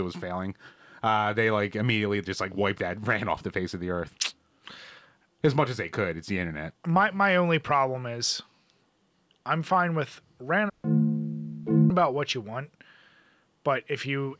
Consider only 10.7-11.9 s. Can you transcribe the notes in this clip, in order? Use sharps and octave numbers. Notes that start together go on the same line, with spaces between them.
D#3 A3 E4 A4
D#3 A3 E4 A4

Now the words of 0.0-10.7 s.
it was failing, uh, they like immediately just like wiped that ran off the face of the earth. As much as they could, it's the internet. my my only problem is I'm fine with rant